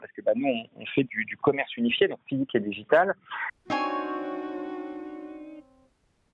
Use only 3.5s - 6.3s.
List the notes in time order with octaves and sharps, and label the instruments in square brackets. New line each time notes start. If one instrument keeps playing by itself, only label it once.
[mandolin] C4 C#5 G#5 [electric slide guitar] D4 D#4 [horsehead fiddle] F#4